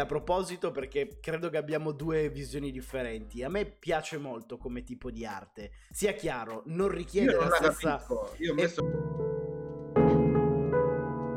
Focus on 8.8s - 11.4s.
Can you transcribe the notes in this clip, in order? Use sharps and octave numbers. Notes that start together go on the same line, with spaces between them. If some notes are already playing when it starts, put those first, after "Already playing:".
Already playing: D2 C3 E3 B4
A#4
A4
D#2 C#3 E3 A3 C4 G#4
G#4
B4